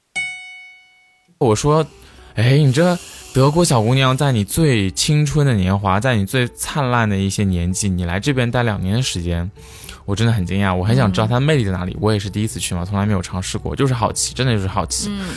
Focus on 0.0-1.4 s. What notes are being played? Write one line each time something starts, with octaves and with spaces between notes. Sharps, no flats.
F#5